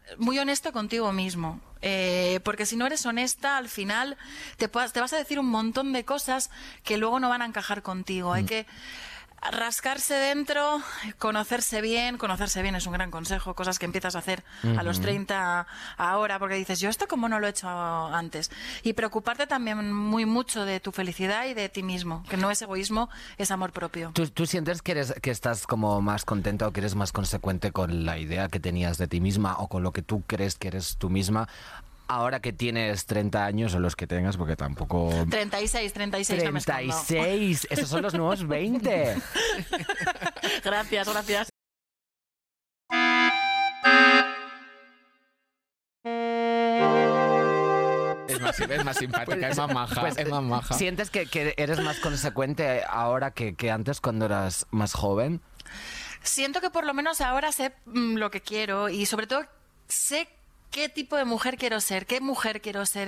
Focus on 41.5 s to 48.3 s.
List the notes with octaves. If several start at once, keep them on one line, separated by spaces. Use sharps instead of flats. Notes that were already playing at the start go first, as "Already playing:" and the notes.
B3 E4 F5
G5
B3 C4 G#4 C#5 G6
A#3
D#3 G4 C5